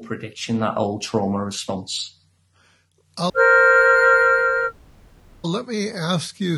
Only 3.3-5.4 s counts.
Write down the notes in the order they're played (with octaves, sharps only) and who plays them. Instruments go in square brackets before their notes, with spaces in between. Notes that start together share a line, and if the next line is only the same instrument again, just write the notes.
[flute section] A#4 C5 F6